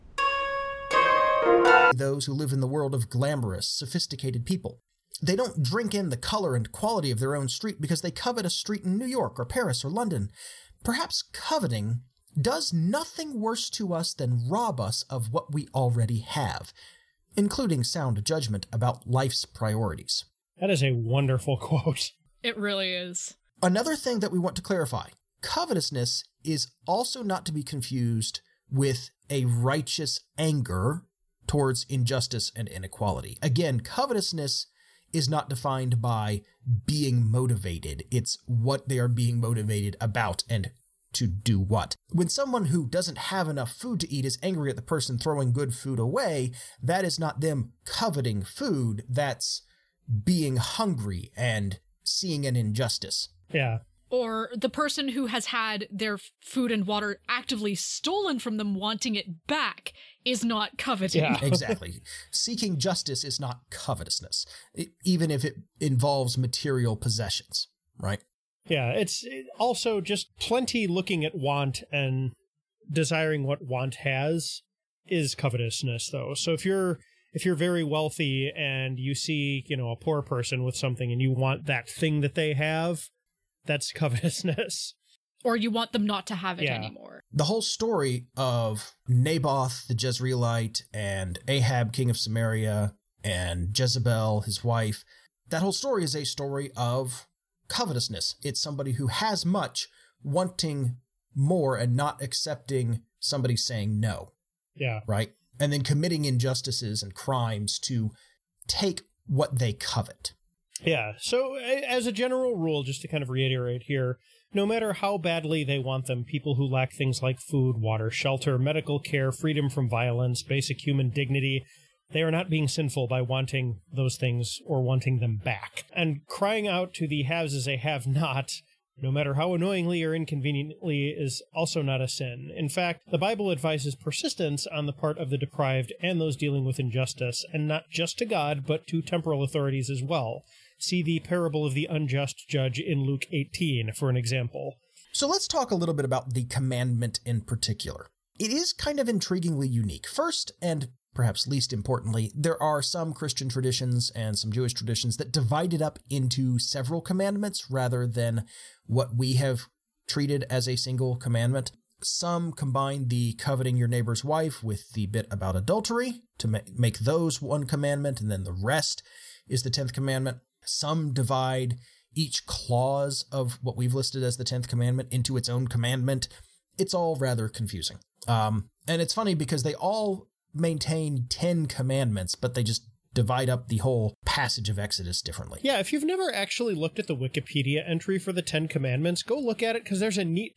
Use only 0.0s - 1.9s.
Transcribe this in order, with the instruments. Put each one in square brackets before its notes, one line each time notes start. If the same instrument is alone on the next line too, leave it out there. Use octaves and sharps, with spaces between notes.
[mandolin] C#5
[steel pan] C5 C#6 [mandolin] C#5 D#5
[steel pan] F4 A#4
[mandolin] B4 F6 [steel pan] F#5 A5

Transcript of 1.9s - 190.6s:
those who live in the world of glamorous, sophisticated people. They don't drink in the color and quality of their own street because they covet a street in New York or Paris or London. Perhaps coveting does nothing worse to us than rob us of what we already have, including sound judgment about life's priorities. That is a wonderful quote. it really is. Another thing that we want to clarify covetousness is also not to be confused with a righteous anger towards injustice and inequality. Again, covetousness is not defined by being motivated, it's what they are being motivated about and to do what. When someone who doesn't have enough food to eat is angry at the person throwing good food away, that is not them coveting food, that's being hungry and seeing an injustice. Yeah. Or the person who has had their food and water actively stolen from them wanting it back is not coveting. Yeah. exactly. Seeking justice is not covetousness, even if it involves material possessions, right? Yeah, it's also just plenty looking at want and desiring what want has is covetousness though. So if you're if you're very wealthy and you see, you know, a poor person with something and you want that thing that they have, that's covetousness. Or you want them not to have it Yeah. anymore. The whole story of Naboth the Jezreelite and Ahab, king of Samaria, and Jezebel, his wife, that whole story is a story of covetousness. It's somebody who has much wanting more and not accepting somebody saying no, Yeah. right? And then committing injustices and crimes to take what they covet. Yeah. So, as a general rule, just to kind of reiterate here, no matter how badly they want them, people who lack things like food, water, shelter, medical care, freedom from violence, basic human dignity, they are not being sinful by wanting those things or wanting them back. And crying out to the haves as a have not, no matter how annoyingly or inconveniently, is also not a sin. In fact, the Bible advises persistence on the part of the deprived and those dealing with injustice, and not just to God, but to temporal authorities as well. See the parable of the unjust judge in Luke 18 for an example. So let's talk a little bit about the commandment in particular. It is kind of intriguingly unique. First, and perhaps least importantly, there are some Christian traditions and some Jewish traditions that divide it up into several commandments rather than what we have treated as a single commandment. Some combine the coveting your neighbor's wife with the bit about adultery to make those one commandment, and then the rest is the 10th commandment. Some divide each clause of what we've listed as the 10th commandment into its own commandment. It's all rather confusing. Um, and it's funny because they all maintain 10 commandments, but they just divide up the whole passage of Exodus differently. Yeah, if you've never actually looked at the Wikipedia entry for the Ten Commandments, go look at it because there's a neat